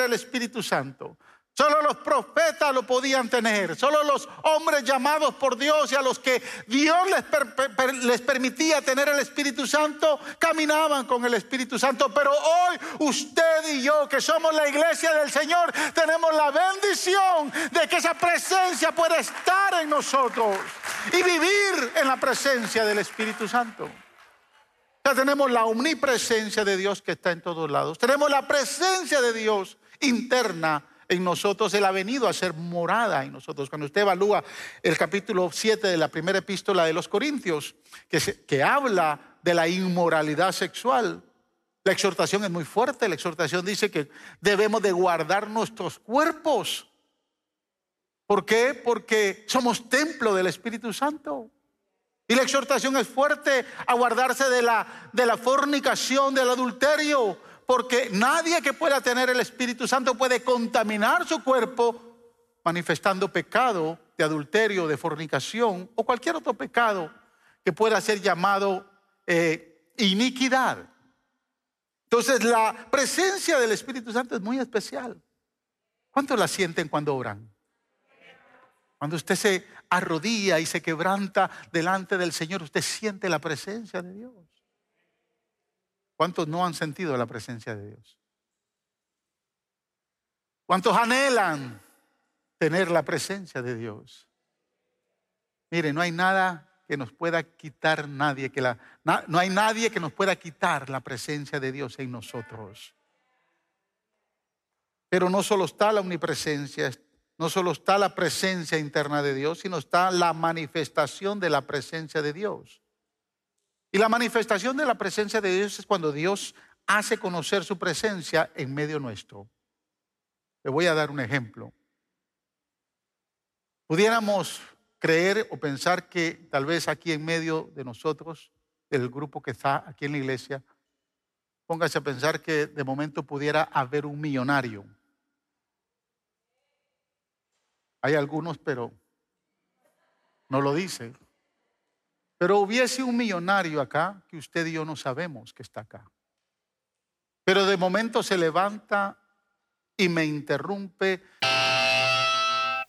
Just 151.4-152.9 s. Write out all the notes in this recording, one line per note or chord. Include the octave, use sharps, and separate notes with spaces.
E5 G5